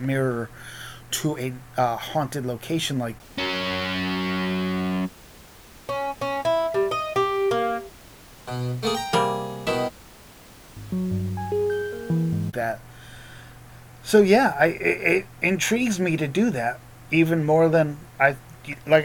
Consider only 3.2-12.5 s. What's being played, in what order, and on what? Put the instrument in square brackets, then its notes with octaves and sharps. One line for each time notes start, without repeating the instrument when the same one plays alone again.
[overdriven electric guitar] F#3 C#4
[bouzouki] C#4
C#4
E4
G3
D#5
G4
A#3
[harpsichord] B2
A3 A#3 G#4
G5 A#5
[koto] C3 G3 A#3 [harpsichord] G#4
[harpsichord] B2 D#3 E4 [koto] E5
[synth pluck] G#1
F#3
G2
G#5
G#4
G6
A#3
E3
G#2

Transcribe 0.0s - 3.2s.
mirror to a uh, haunted location like